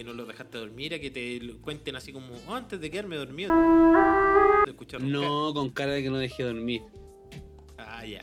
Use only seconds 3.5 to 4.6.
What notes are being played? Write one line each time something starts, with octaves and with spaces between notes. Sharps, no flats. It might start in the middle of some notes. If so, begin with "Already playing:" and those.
Already playing: E4
G4
G#4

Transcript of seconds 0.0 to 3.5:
no lo dejaste dormir, a que te cuenten así como, "Oh, antes de quedarme dormido